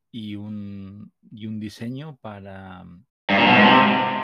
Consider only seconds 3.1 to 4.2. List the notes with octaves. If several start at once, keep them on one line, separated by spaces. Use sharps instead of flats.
G2
A#2
B2
G#2
C3